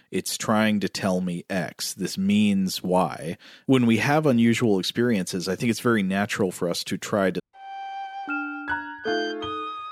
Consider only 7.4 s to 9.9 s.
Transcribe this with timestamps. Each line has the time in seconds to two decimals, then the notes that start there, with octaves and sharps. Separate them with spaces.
7.58 G5
8.28 D4 F6 E7
8.68 A#5 F#6 G#6
9.05 A3 D#4 F4 A4 G6
9.42 D#6 G7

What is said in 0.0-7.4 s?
It's trying to tell me X. This means Y. When we have unusual experiences, I think it's very natural for us to try to